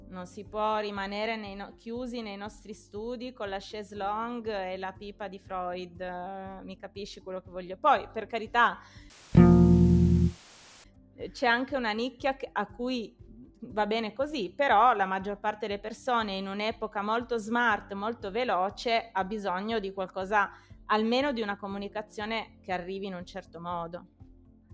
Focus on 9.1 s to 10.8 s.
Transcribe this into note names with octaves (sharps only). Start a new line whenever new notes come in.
E1 F3 A#3